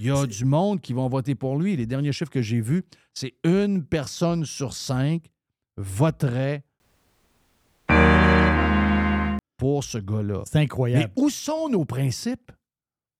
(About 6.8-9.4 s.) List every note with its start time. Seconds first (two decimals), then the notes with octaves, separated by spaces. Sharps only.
7.89 D#2 D#3 F#3 D5 D7
8.53 G#3 C4 F4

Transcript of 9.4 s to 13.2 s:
pour ce gars-là. C'est Mais incroyable. où sont nos principes?